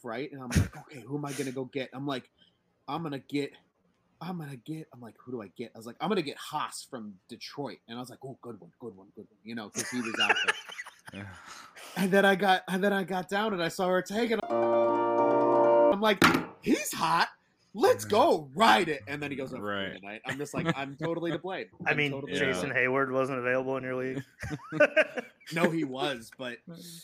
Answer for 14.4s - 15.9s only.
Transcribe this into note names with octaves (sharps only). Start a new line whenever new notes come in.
F5
A#2 D5
G5
F5
A#3 D4
D5
C3 A#4
G4
F4
G3 D4
A#4